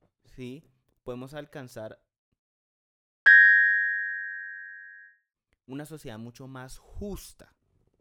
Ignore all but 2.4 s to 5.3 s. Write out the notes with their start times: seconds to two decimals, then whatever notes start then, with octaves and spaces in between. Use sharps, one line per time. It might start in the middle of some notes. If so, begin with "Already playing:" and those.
3.26 G6 G#6 A#6